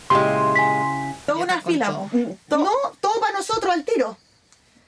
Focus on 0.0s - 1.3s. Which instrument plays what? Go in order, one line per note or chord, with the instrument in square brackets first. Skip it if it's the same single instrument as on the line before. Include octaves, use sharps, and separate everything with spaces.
[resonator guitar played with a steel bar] A#2 G#3 [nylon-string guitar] C#3 E4 G4 [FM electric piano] C6
[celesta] G#5 B6